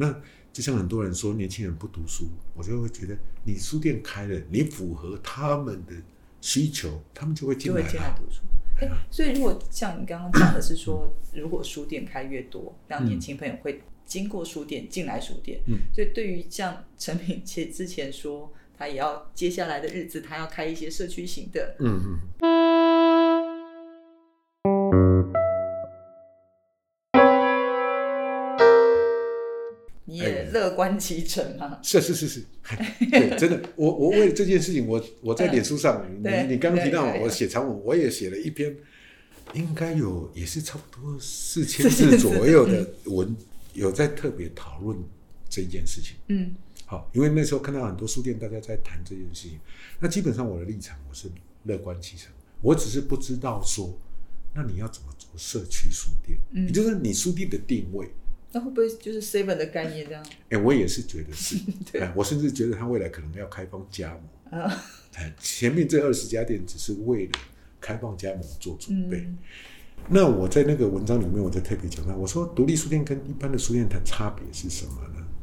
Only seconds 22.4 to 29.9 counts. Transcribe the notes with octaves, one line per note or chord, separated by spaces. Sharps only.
E4
G3
F#2
E5
C4 B4 C#5
G4 A#4 E5